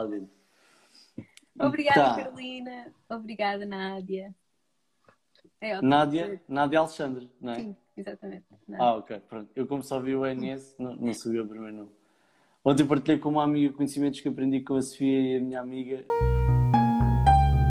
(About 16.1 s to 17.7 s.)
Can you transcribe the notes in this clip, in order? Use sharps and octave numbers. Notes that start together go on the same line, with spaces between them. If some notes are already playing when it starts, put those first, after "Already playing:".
Already playing: A#4
B1
B2
A#3 G#5
B1
C#2 G5
B2